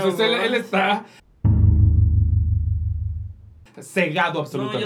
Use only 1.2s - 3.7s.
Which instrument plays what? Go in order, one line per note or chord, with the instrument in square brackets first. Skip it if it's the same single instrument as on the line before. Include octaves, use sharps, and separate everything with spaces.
[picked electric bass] G1 D#2 G#2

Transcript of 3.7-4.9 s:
cegado No, absolutamente.